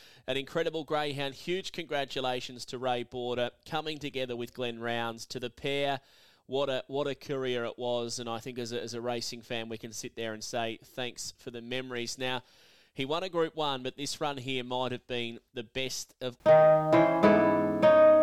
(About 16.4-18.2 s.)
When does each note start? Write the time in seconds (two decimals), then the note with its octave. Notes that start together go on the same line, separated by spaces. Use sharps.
16.46 D#3 D#4
16.93 E3 C#4 C5
17.23 G#2 B3 E4 A4
17.82 D#4 C#5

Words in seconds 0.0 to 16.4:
an incredible greyhound. Huge congratulations to Ray Border coming together with Glenn Rounds to the pair. What a what a career it was, and I think as a, as a racing fan, we can sit there and say thanks for the memories. Now, he won a Group One, but this run here might have been the best of